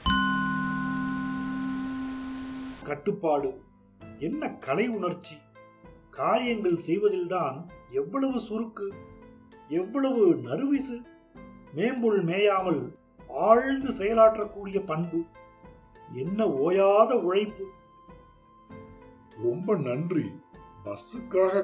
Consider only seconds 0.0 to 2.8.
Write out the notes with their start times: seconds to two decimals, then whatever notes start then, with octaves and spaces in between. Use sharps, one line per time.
0.06 D#3 G3 C4 C6 F#6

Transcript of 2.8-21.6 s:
கட்டுப்பாடு என்ன கலை உணர்ச்சி? காரியங்கள் செய்வதில்தான் எவ்வளவு சுருக்கு எவ்வளவு நறுவிசு? மேம்புள் மேயாமல் ஆழ்ந்து செயலாற்றக்கூடிய பண்பு என்ன ஓயாத உழைப்பு ரொம்ப நன்றி. பஸ்ஸுக்காக